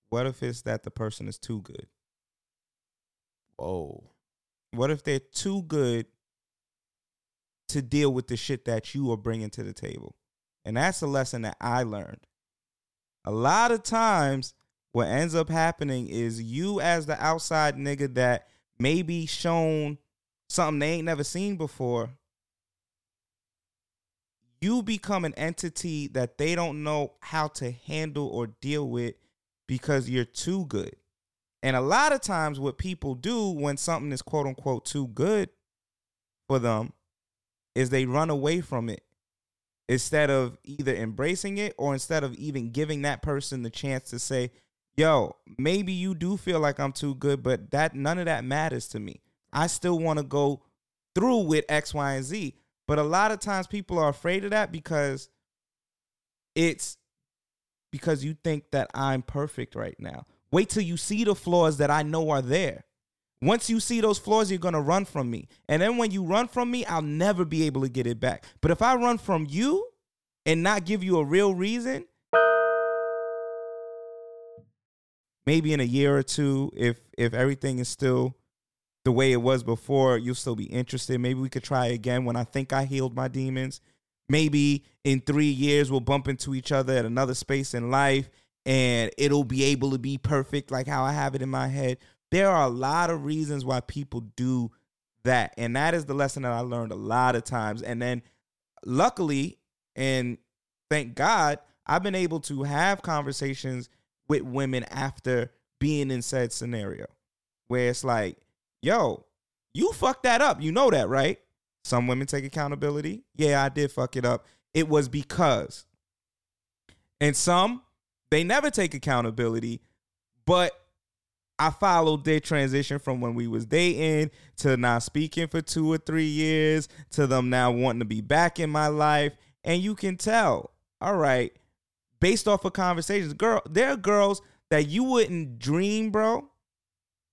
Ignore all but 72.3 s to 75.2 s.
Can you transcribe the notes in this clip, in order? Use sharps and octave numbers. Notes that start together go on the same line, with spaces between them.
A#4 E5 D#6 F#6 G6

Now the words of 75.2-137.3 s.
maybe in a year or two, if if everything is still the way it was before, you'll still be interested. Maybe we could try again when I think I healed my demons. Maybe in three years we'll bump into each other at another space in life and it'll be able to be perfect like how I have it in my head. There are a lot of reasons why people do that. And that is the lesson that I learned a lot of times. And then luckily, and thank God, I've been able to have conversations with women after being in said scenario where it's like, yo, you fucked that up. You know that, right? Some women take accountability. Yeah, I did fuck it up. It was because. And some, they never take accountability, but I followed their transition from when we was dating to not speaking for two or three years to them now wanting to be back in my life. And you can tell, all right, based off of conversations, girl, there are girls that you wouldn't dream, bro,